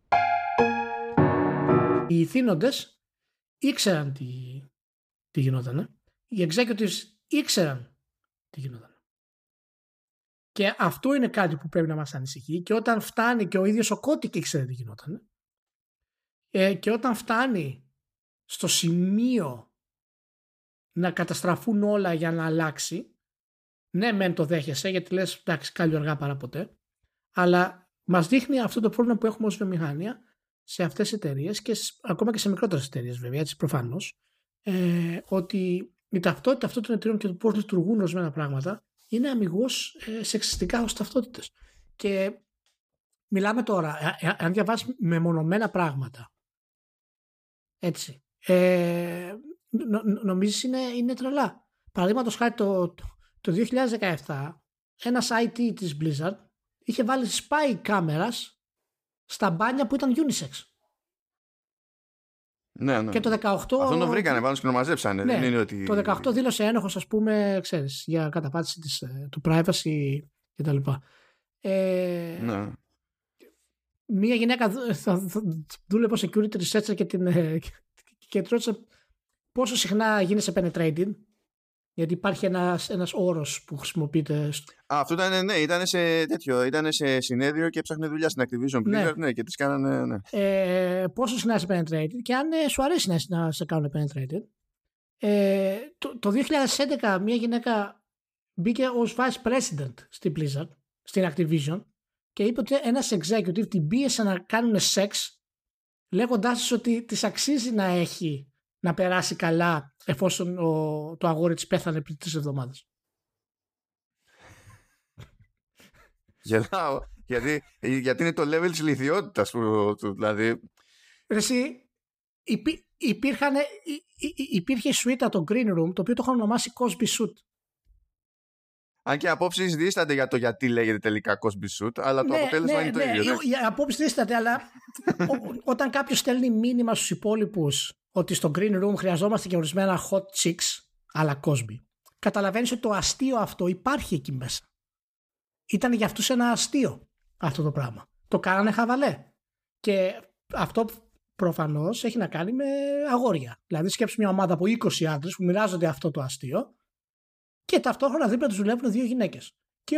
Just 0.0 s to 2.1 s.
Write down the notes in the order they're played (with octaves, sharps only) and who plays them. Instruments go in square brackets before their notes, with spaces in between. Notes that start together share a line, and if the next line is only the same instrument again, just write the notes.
[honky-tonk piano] F5 G5 G#5
A#3 A#4 G#5 D#7
F#2 B2 D3 C#4
A#1 B2 D3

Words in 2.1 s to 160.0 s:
οι ηθήνοντες ήξεραν τι, τι γινόταν. Οι executives ήξεραν τι γινόταν. Και αυτό είναι κάτι που πρέπει να μας ανησυχεί και όταν φτάνει και ο ίδιος ο Κώτικ ήξερε τι γινόταν ε, και όταν φτάνει στο σημείο να καταστραφούν όλα για να αλλάξει ναι μεν το δέχεσαι γιατί λες εντάξει καλή αργά παρά ποτέ αλλά μας δείχνει αυτό το πρόβλημα που έχουμε ως βιομηχανία σε αυτές τις εταιρείες και ακόμα και σε μικρότερες εταιρείες βέβαια έτσι προφανώς ε, ότι η ταυτότητα αυτών των εταιρείων και το πώς λειτουργούν ορισμένα πράγματα είναι αμυγός ε, σεξιστικά ως ταυτότητες. Και μιλάμε τώρα, ε, ε, αν διαβάσεις μεμονωμένα πράγματα. Έτσι. Ε, νο, νομίζεις είναι, είναι τρελά. Παραδείγματος χάρη το, το, το 2017 ένας IT της Blizzard είχε βάλει spy κάμερας στα μπάνια που ήταν unisex. Ναι, ναι. Και το 18. Αυτό το βρήκανε πάνω και το μαζέψανε. Ναι, Δεν είναι ότι... Το 18 δήλωσε ένοχο, α πούμε, ξέρεις, για καταπάτηση της, ε, του privacy κτλ. Ε, ναι. Μία γυναίκα θα, θα δούλευε security researcher και την ε, και, και ρώτησε πόσο συχνά γίνεσαι penetrated γιατί υπάρχει ένας, ένας όρος που χρησιμοποιείται. Α, αυτό ήταν, ναι, ήταν σε τέτοιο. Ήταν σε συνέδριο και έψαχνε δουλειά στην Activision Blizzard, ναι, ναι και τις κάνανε, ναι. Ε, πόσο συχνά είσαι penetrated και αν ε, σου αρέσει να, να σε κάνουν penetrated. Ε, το, το 2011 μια γυναίκα μπήκε ως vice president στην Blizzard, στην Activision και είπε ότι ένας executive την πίεσε να κάνουν σεξ λέγοντάς ότι της αξίζει να έχει να περάσει καλά εφόσον ο, το αγόρι της πέθανε πριν τρεις εβδομάδες. Γελάω, γιατί, γιατί είναι το level της λιθιότητας που, του, δηλαδή... Εσύ, υπή, υπήρχαν, υπήρχε σουίτα το Green Room το οποίο το είχαν ονομάσει Cosby Suit. Αν και απόψεις δίστανται για το γιατί λέγεται τελικά Cosby Suit, αλλά το ναι, αποτέλεσμα ναι, είναι το ναι, ίδιο. Οι απόψεις δίστανται, αλλά όταν κάποιος στέλνει μήνυμα στους υπόλοιπους ότι στο green room χρειαζόμαστε και ορισμένα hot chicks, αλλά Cosby, καταλαβαίνεις ότι το αστείο αυτό υπάρχει εκεί μέσα. Ήταν για αυτούς ένα αστείο αυτό το πράγμα. Το κάνανε χαβαλέ. Και αυτό προφανώς έχει να κάνει με αγόρια. Δηλαδή, σκέψου μια ομάδα από 20 άντρες που μοιράζονται αυτό το αστείο και ταυτόχρονα δίπλα τους δουλεύουν δύο γυναίκες. Και